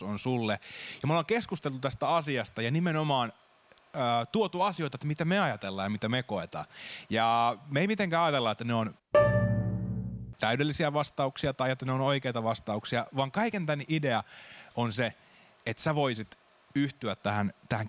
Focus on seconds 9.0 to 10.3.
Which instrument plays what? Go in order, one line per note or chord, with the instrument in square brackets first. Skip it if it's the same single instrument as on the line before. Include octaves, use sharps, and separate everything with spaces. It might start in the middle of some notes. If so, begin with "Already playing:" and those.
[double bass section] B1 A2 [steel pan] D5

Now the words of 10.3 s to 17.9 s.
täydellisiä vastauksia tai että ne on oikeita vastauksia, vaan kaiken tämän idea on se, että sä voisit yhtyä tähän, tähän